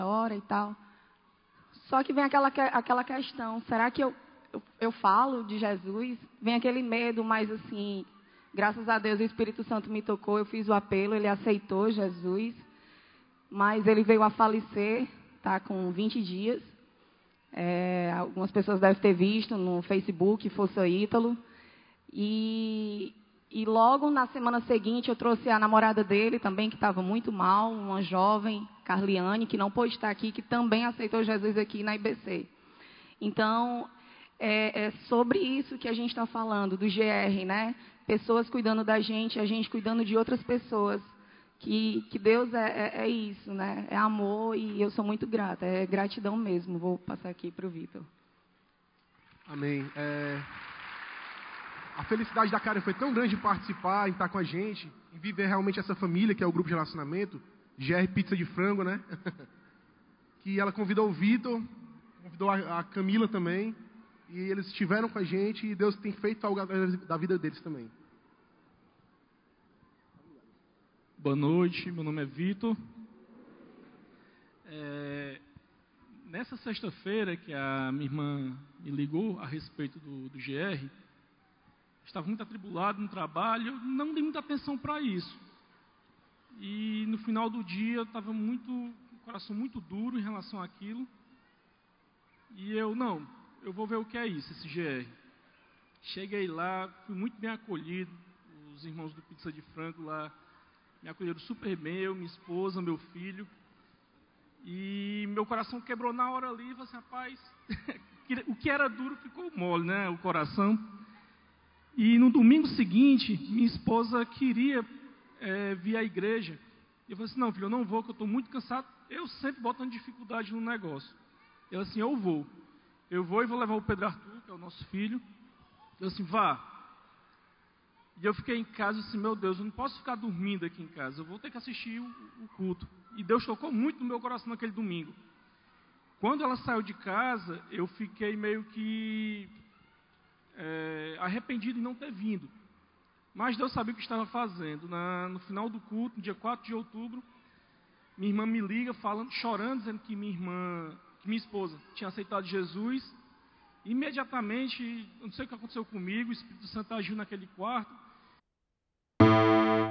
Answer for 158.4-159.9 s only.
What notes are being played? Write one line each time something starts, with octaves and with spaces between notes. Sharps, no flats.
A2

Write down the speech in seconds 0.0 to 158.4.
ora e tal. Só que vem aquela, aquela questão: será que eu, eu, eu falo de Jesus? Vem aquele medo, mas assim, Graças a Deus o Espírito Santo me tocou, eu fiz o apelo, ele aceitou Jesus, mas ele veio a falecer, tá com 20 dias. É, algumas pessoas devem ter visto no Facebook, Força Ítalo. E, e logo na semana seguinte eu trouxe a namorada dele também, que estava muito mal, uma jovem, Carliane, que não pôde estar aqui, que também aceitou Jesus aqui na IBC. Então, é, é sobre isso que a gente está falando, do GR, né? Pessoas cuidando da gente, a gente cuidando de outras pessoas. Que, que Deus é, é, é isso, né? É amor e eu sou muito grata, é gratidão mesmo. Vou passar aqui para o Vitor. Amém. É... A felicidade da Karen foi tão grande em participar, em estar com a gente, em viver realmente essa família que é o grupo de relacionamento, GR Pizza de Frango, né? que ela convidou o Vitor, convidou a, a Camila também, e eles estiveram com a gente e Deus tem feito algo da vida deles também. Boa noite, meu nome é Vitor. É, nessa sexta-feira que a minha irmã me ligou a respeito do, do GR, estava muito atribulado no trabalho, não dei muita atenção para isso. E no final do dia eu estava muito, o coração muito duro em relação àquilo. E eu, não, eu vou ver o que é isso, esse GR. Cheguei lá, fui muito bem acolhido, os irmãos do Pizza de Franco lá me acolheram super bem, eu, minha esposa, meu filho. E meu coração quebrou na hora ali, falei assim, rapaz, o que era duro ficou mole, né, o coração. E no domingo seguinte, minha esposa queria é, vir à igreja. E eu falei assim, não, filho, eu não vou, que eu estou muito cansado. Eu sempre botando dificuldade no negócio. Ela assim, eu vou. Eu vou e vou levar o Pedro Arthur, que é o nosso filho. Eu assim, vá. E eu fiquei em casa e disse, meu Deus, eu não posso ficar dormindo aqui em casa. Eu vou ter que assistir o, o culto. E Deus tocou muito no meu coração naquele domingo. Quando ela saiu de casa, eu fiquei meio que é, arrependido em não ter vindo. Mas Deus sabia o que estava fazendo. Na, no final do culto, no dia 4 de outubro, minha irmã me liga, falando, chorando, dizendo que minha irmã minha esposa tinha aceitado Jesus. Imediatamente, não sei o que aconteceu comigo, o Espírito Santo agiu naquele quarto.